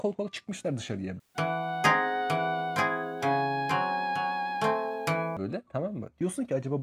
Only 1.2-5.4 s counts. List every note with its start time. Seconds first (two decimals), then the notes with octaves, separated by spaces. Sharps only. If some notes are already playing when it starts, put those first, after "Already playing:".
1.38 E3 F#5
1.84 C4 D#4 G#4
2.30 E3
2.76 C4 E4 G#4
3.22 C#3 G#5
3.69 F#3 C4
4.15 F#3
4.61 A3 C4
5.07 E3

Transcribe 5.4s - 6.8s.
böyle tamam mı? Diyorsun ki acaba